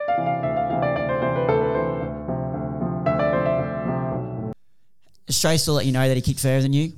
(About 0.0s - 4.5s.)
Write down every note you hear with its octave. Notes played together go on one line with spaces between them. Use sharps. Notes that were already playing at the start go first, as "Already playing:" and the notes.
Already playing: D5
F5
C3 E3
F5
D2 E5
F5
C3 E3 F5
D5
D2 D5
C5
C3 E3 C5
B4
D2 A4
B4
C3 E3 C5
D2
C3 F3
D2
C3 F3
D2 E5
D5
C3 F3 C5
E5
D2
C3 F3
B1
A2